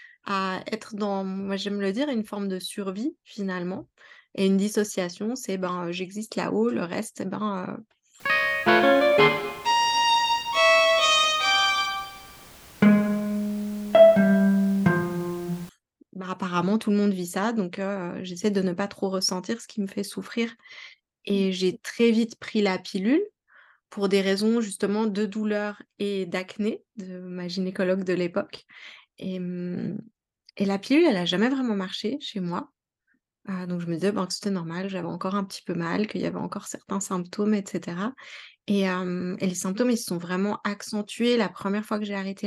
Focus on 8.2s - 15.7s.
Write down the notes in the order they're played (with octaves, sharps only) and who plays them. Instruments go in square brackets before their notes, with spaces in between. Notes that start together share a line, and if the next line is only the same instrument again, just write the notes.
[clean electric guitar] C#5 D#5
[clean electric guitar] A3 B4 C#5 [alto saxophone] F4
[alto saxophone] C#4 [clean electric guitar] F4
[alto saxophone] D5
[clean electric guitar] D#2 D3 C6 [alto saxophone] G#4
[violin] A#5
E5 C#6
D#5
G5 D6
[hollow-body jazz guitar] G#3
E5
G3
F3